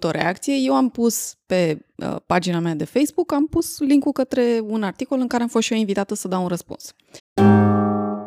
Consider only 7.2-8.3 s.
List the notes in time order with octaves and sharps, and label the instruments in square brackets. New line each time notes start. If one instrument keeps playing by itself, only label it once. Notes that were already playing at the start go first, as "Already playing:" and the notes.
[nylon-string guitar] G#2 G4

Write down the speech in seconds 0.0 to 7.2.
o reacție, eu am pus pe uh, pagina mea de Facebook, am pus linkul către un articol în care am fost și eu invitată să dau un răspuns.